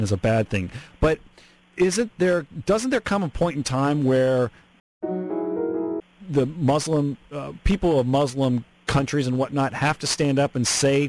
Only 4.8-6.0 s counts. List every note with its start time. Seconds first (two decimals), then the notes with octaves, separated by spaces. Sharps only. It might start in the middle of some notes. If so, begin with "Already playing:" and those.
5.03 F#3 D#4 F#4
5.30 E4 G#4
5.56 F#4 A#4
5.74 E4 G#4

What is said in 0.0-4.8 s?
is a bad thing. But isn't there doesn't there come a point in time where